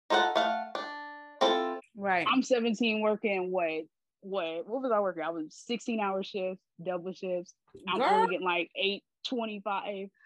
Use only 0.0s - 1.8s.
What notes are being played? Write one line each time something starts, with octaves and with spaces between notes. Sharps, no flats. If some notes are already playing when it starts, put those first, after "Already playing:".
D#4 F4 A4 B4 F#5
A3 F5 F#5
D4
C4 E4 F4 A4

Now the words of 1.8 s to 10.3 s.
Right. I'm 17 working what what what was I working? I was 16 hour shifts, double shifts. I'm Girl. only getting like 825.